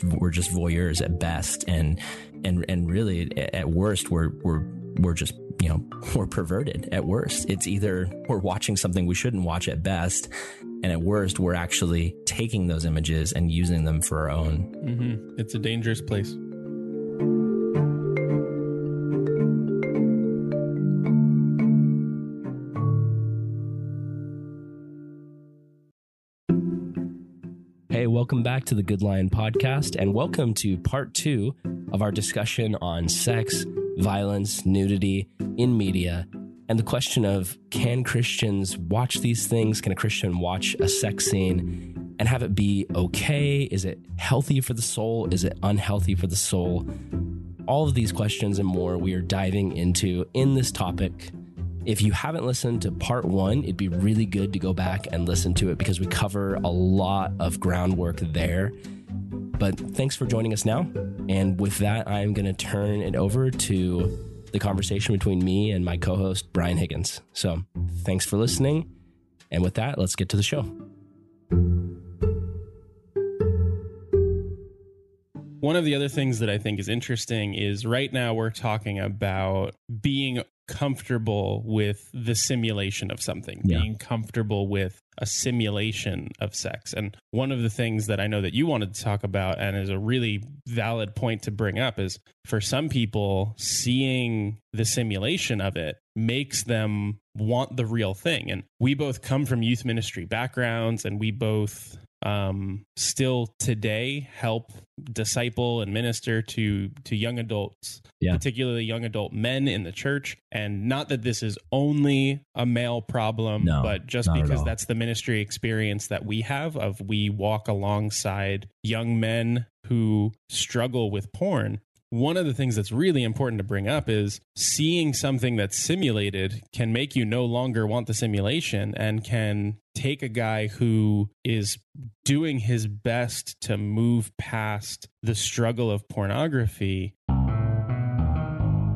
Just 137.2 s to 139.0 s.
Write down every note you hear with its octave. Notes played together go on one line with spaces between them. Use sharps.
C2
A2
B2
D#2
D#3
G#1